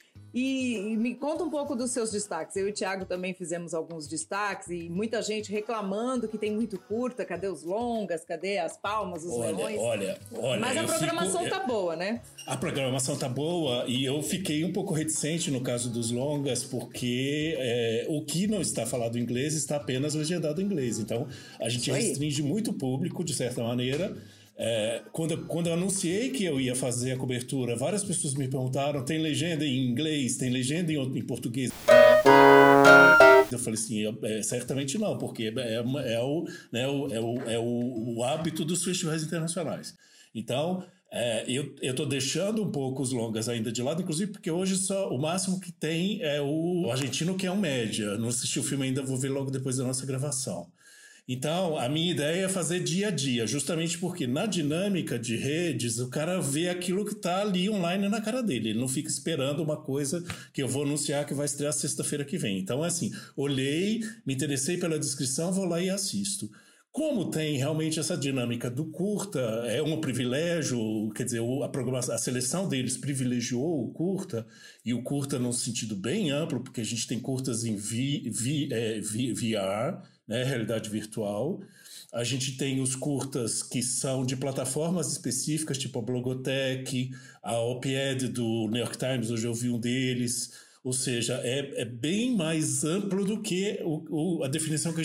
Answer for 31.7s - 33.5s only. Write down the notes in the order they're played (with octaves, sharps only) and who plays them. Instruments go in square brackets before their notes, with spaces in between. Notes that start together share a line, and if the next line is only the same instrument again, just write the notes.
[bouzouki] A#2 B3 [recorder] D#5
[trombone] C#3 [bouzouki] D#4 G#4 [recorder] B4
[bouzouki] F3 D#4 D#5 [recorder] F6
[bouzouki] D#4 G4 E5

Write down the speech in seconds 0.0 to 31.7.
E, e, me conta um pouco dos seus destaques. Eu e o Thiago também fizemos alguns destaques e muita gente reclamando que tem muito curta, cadê os longas, cadê as palmas, os olha, leões. Olha, olha. Mas a programação fico, tá boa, né? A programação tá boa e eu fiquei um pouco reticente no caso dos longas, porque é, o que não está falado em inglês está apenas legendado em inglês. Então a gente restringe muito o público, de certa maneira. É, quando, quando eu anunciei que eu ia fazer a cobertura, várias pessoas me perguntaram: tem legenda em inglês, tem legenda em, em português?